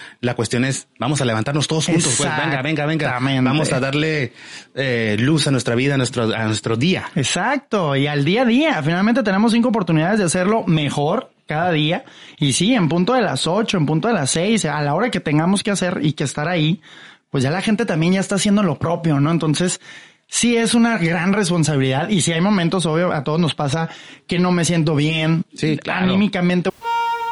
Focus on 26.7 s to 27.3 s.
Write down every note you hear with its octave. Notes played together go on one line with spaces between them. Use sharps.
A#4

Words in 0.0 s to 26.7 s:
la cuestión es, vamos a levantarnos todos juntos, pues, venga, venga, venga. Vamos a darle eh, luz a nuestra vida, a nuestro, a nuestro día. Exacto, y al día a día. Finalmente tenemos cinco oportunidades de hacerlo mejor cada día. Y sí, en punto de las ocho, en punto de las seis, a la hora que tengamos que hacer y que estar ahí, pues ya la gente también ya está haciendo lo propio, ¿no? Entonces, sí es una gran responsabilidad y si hay momentos, obvio, a todos nos pasa que no me siento bien, Sí, claro. anímicamente